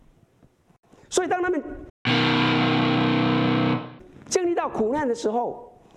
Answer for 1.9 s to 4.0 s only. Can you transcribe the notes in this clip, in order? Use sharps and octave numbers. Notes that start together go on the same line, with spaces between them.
B2 D#3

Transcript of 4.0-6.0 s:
经历到苦难的时候，